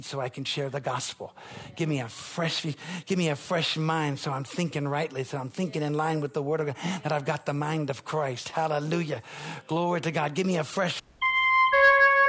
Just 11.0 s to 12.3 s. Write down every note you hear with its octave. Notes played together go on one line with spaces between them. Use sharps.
C6
C#5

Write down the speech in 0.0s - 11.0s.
so I can share the gospel. Give me a fresh feet, give me a fresh mind so I'm thinking rightly, so I'm thinking in line with the word of God, that I've got the mind of Christ. Hallelujah. Glory to God. Give me a fresh